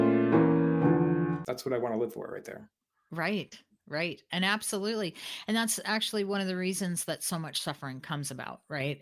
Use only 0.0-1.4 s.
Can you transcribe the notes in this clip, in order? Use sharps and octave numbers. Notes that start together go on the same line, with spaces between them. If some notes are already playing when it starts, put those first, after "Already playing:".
Already playing: A#2 A3 C#4 F4
E2 E3 A#3 C#4
E2 D3 F3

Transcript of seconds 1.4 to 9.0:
that's what I want to live for right there. Right. Right. And absolutely. And that's actually one of the reasons that so much suffering comes about, right?